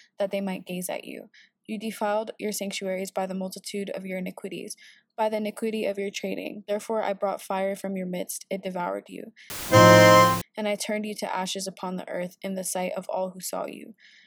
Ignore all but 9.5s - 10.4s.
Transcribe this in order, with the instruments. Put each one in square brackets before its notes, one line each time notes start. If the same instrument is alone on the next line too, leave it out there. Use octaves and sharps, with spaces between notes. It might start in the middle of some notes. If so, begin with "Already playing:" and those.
[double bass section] A2 F3 [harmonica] C4 C6 [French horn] D#4 [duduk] C5